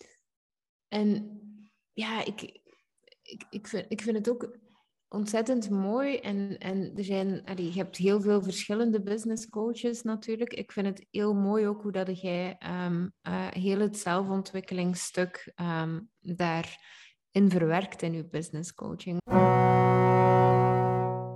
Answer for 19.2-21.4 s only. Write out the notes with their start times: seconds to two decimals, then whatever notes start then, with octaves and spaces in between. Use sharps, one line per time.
19.30 B2 F#3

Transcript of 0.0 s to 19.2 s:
En ja, ik, ik, ik, vind, ik vind het ook ontzettend mooi. En, en er zijn, allee, je hebt heel veel verschillende business coaches natuurlijk. Ik vind het heel mooi ook hoe dat jij um, uh, heel het zelfontwikkelingsstuk um, daarin verwerkt in je business coaching.